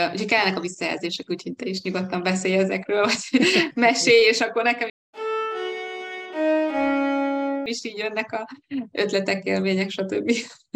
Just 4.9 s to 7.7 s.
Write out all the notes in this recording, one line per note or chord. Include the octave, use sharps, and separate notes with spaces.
A4
F#4
D#4
C#4